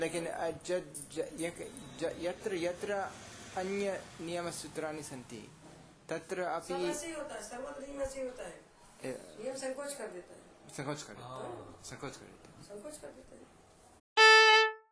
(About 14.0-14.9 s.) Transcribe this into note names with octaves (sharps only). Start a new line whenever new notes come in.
A4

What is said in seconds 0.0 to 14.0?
लेकिन ज, ज, यक- ज, यत्र यत्र अन्य नियमसूत्राणि सन्ति। तत्र अपि होता है। सर्वत्र नियम ऐसे होता है नियम संकोच कर देता है। संकोच कर देता हैं। संकोच कर देते हैं। संकोच कर देता है।